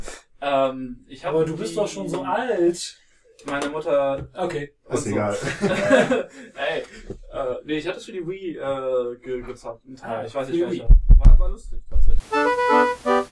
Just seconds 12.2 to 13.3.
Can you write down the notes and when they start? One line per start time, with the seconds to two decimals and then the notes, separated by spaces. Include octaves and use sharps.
12.32 D4 A4 A5
12.45 B4
12.57 B4
12.69 B3 D4 A4
13.06 B3 G4 D5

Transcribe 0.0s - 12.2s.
ähm, ich Aber du bist doch schon so alt. Meine Mutter Okay. Ist so. egal. Ey, äh, nee, ich hatte es für die Wii äh, ge gezockt. Einen Teil. Ah, ich weiß nicht welcher. War, war lustig tatsächlich.